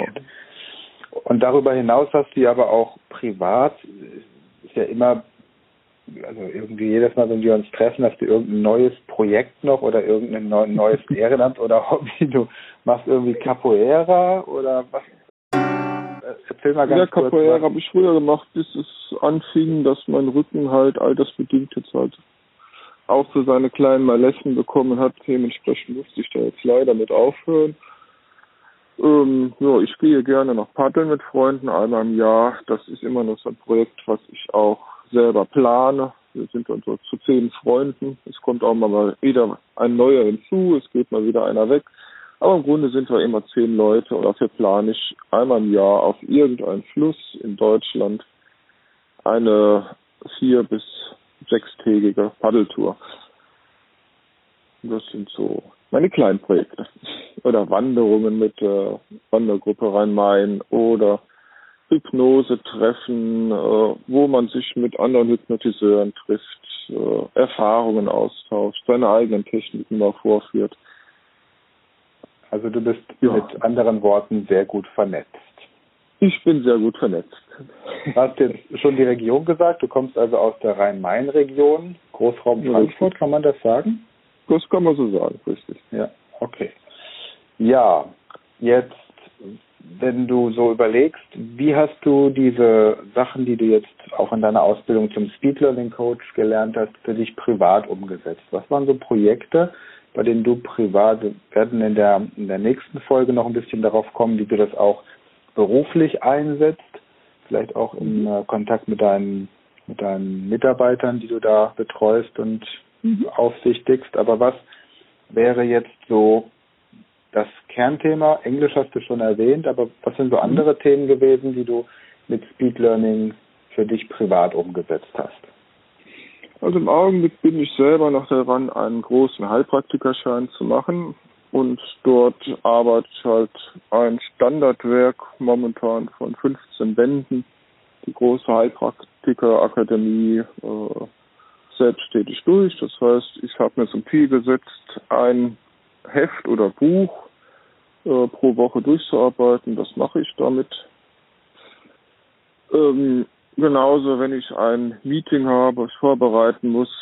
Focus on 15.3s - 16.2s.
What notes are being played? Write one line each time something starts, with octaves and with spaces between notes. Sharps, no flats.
C3 G3 C#4 D4 F#4